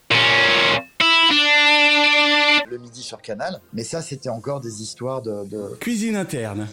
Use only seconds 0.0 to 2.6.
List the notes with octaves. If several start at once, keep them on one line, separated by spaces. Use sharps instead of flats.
A#2 C#4
E4
D4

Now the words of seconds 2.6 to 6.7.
le midi sur Canal. Mais ça, c'était encore des histoires de, de... Cuisine interne.